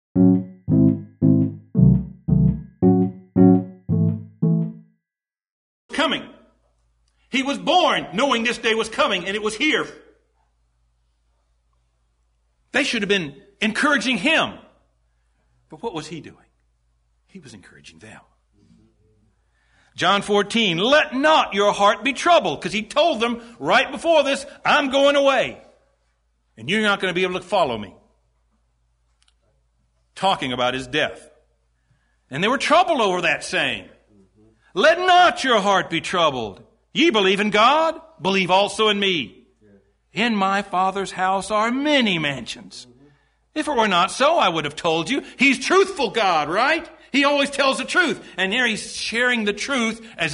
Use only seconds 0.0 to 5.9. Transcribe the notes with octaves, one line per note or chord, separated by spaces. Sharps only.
A2 F#3 C#4 F#4
G#2 D#3 G#3 C4 E4
G#2 D#3 G#3 C4 E4
C2 C3 D#3 F#3 A3
C2 C3 D#3 F#3 A3
A2 F#3 C#4 F#4
A2 F#3 C#4 F#4
G#2 E3 A3
E3 A3